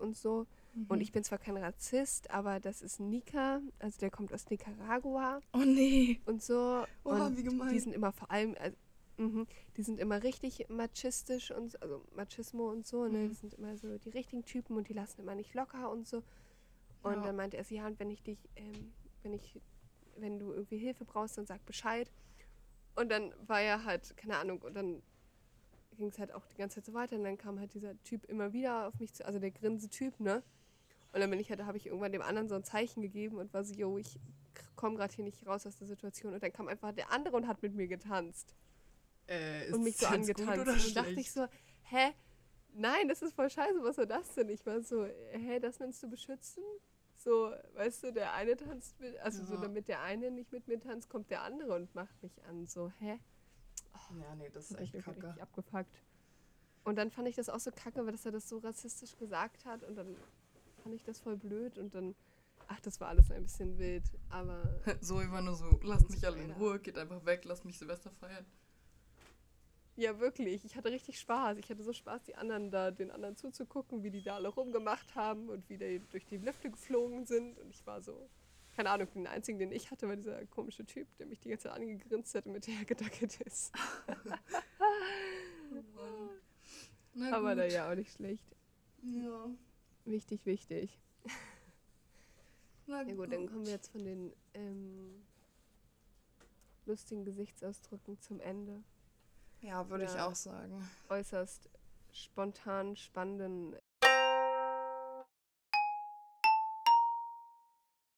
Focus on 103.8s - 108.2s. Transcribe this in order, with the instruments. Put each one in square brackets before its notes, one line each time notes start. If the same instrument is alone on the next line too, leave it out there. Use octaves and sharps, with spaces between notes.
[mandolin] C4 A#5
[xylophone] G#5
A5
A#5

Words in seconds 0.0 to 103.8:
und so. Mhm. Und ich bin zwar kein Rassist, aber das ist Nika, also der kommt aus Nicaragua Oh nee. und so. Oha, und wie gemein. Die sind immer vor allem, also, mhm, die sind immer richtig machistisch und so, also Machismo und so, ne? Mhm. Die sind immer so die richtigen Typen und die lassen immer nicht locker und so. Und Ja. dann meinte er ja, und wenn ich dich, ähm, wenn ich, wenn du irgendwie Hilfe brauchst, dann sag Bescheid. Und dann war er halt, keine Ahnung, und dann ging es halt auch die ganze Zeit so weiter. Und dann kam halt dieser Typ immer wieder auf mich zu, also der Grinse-Typ, ne? Und dann bin ich halt, da habe ich irgendwann dem anderen so ein Zeichen gegeben und war so, yo, ich komme gerade hier nicht raus aus der Situation. Und dann kam einfach der andere und hat mit mir getanzt Äh, und mich so angetanzt. Und dann dachte ich so, hä? Nein, das ist voll scheiße, was soll das denn? Ich war so, hä, das nennst du beschützen? So, weißt du, der eine tanzt mit, also so Ja. damit der eine nicht mit mir tanzt, kommt der andere und macht mich an. So, hä? Ja, nee, das ist echt kacke. richtig abgefuckt. Und dann fand ich das auch so kacke, weil dass er das so rassistisch gesagt hat und dann fand ich das voll blöd und dann, ach, das war alles ein bisschen wild, aber Zoe war nur so, lasst mich alle in Ruhe, geht einfach weg, lasst mich Silvester feiern. Ja, wirklich, ich hatte richtig Spaß. Ich hatte so Spaß, die anderen da, den anderen zuzugucken, wie die da alle rumgemacht haben und wie die durch die Lüfte geflogen sind und ich war so, keine Ahnung, den einzigen, den ich hatte, war dieser komische Typ, der mich die ganze Zeit angegrinst hat und mit der gedackelt ist. Na aber gut. naja, auch nicht schlecht. Ja. Wichtig, wichtig. Na Ja gut, dann kommen wir jetzt von den ähm, lustigen Gesichtsausdrücken zum Ende. Ja, würde ich auch sagen. Äußerst spontan spannenden